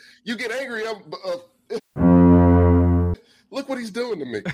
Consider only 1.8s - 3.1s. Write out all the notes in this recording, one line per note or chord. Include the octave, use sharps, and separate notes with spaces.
F2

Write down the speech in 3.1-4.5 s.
look what he's doing to me.